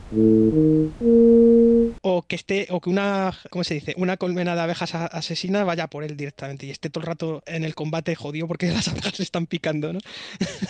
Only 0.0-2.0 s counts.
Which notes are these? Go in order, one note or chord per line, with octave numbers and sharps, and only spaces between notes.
A2
D#3
A#3